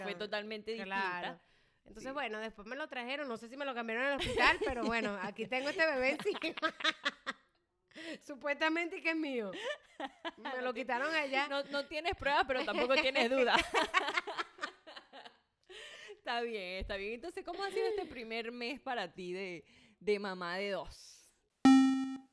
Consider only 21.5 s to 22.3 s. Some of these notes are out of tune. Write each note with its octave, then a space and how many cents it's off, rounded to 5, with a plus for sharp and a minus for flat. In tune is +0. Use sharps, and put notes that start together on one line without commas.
C4 +25